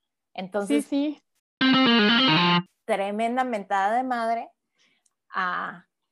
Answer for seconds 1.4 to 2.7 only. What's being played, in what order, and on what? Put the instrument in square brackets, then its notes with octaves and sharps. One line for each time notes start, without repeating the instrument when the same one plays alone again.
[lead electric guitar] C4
C4
A#3
G#3
A#3
C4
D#3
F3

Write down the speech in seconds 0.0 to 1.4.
Entonces, sí,